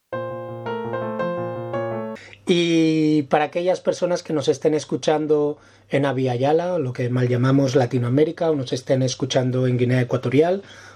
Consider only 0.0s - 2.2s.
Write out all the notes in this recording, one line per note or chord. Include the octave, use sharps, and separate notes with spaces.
A#2 C5
A#2
A#2
A3 A#4
A#2
C5
A3
F3 C5
A#2
A#2
A#2 C#5
A3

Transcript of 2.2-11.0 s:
Y para aquellas personas que nos estén escuchando en Aviala, lo que mal llamamos Latinoamérica, o nos estén escuchando en Guinea Ecuatorial,